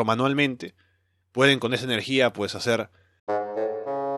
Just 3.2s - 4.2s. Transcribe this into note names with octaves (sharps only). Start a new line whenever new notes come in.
G#2
A2
C#3